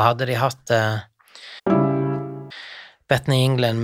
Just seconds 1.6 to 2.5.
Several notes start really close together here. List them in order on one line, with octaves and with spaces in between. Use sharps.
G3 E4 C#3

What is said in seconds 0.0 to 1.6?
Hadde de hatt uh,